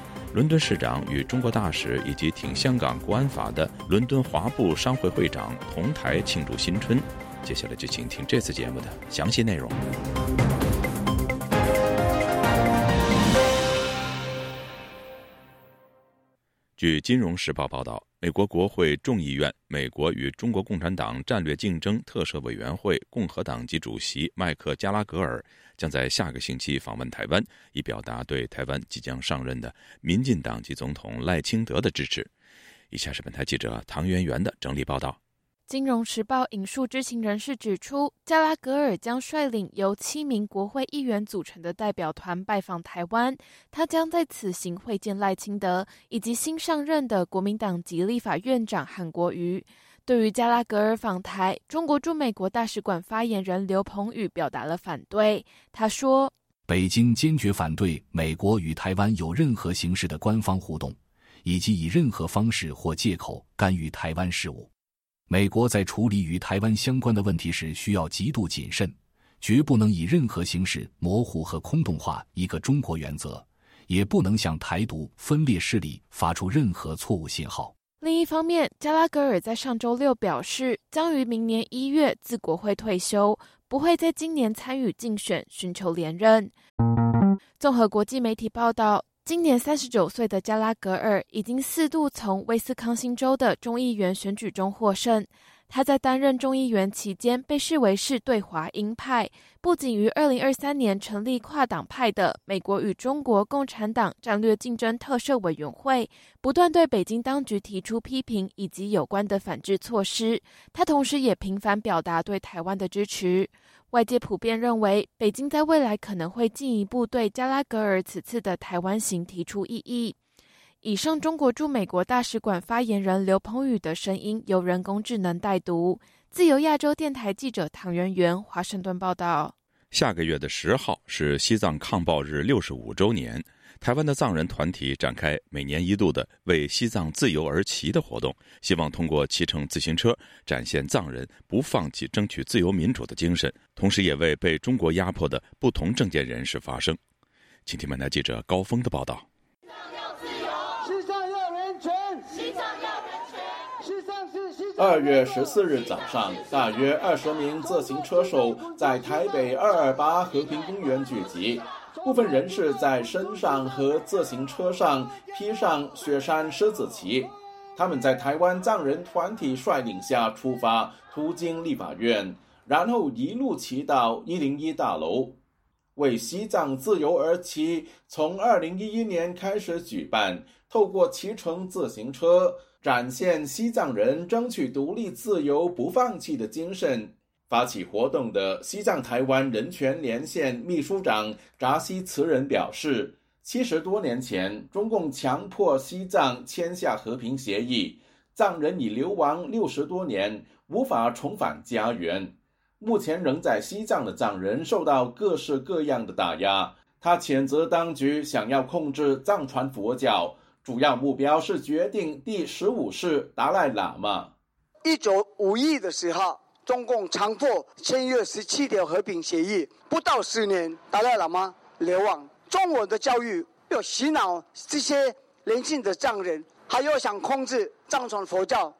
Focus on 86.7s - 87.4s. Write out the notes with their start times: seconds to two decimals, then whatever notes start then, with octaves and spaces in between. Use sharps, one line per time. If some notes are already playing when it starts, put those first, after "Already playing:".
86.79 A#2
86.97 A#2
87.14 A#2
87.22 G3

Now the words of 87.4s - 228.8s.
综合国际媒体报道，今年三十九岁的加拉格尔已经四度从威斯康星州的众议员选举中获胜。他在担任众议员期间被视为是对华鹰派，不仅于二零二三年成立跨党派的美国与中国共产党战略竞争特设委员会，不断对北京当局提出批评以及有关的反制措施。他同时也频繁表达对台湾的支持。外界普遍认为，北京在未来可能会进一步对加拉格尔此次的台湾行提出异议。以上中国驻美国大使馆发言人刘鹏宇的声音由人工智能代读。自由亚洲电台记者唐媛媛华盛顿报道。下个月的十号是西藏抗暴日六十五周年，台湾的藏人团体展开每年一度的为西藏自由而骑的活动，希望通过骑乘自行车展现藏人不放弃争取自由民主的精神，同时也为被中国压迫的不同政见人士发声。请听本台记者高峰的报道。二月十四日早上，大约二十名自行车手在台北二二八和平公园聚集，部分人士在身上和自行车上披上雪山狮子旗。他们在台湾藏人团体率领下出发，途经立法院，然后一路骑到一零一大楼，为西藏自由而骑。从二零一一年开始举办，透过骑乘自行车。展现西藏人争取独立自由不放弃的精神。发起活动的西藏台湾人权连线秘书长扎西慈人表示，七十多年前，中共强迫西藏签下和平协议，藏人已流亡六十多年，无法重返家园。目前仍在西藏的藏人受到各式各样的打压。他谴责当局想要控制藏传佛教。主要目标是决定第十五世达赖喇嘛。一九五一的时候，中共强迫签约十七条和平协议，不到十年，达赖喇嘛流亡。中文的教育要洗脑这些年轻的藏人，还要想控制藏传佛教。